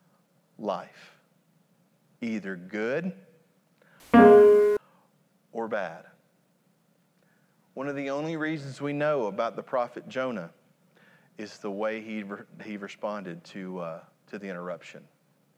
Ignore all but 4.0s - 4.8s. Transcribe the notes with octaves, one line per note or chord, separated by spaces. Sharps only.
A#3
G#3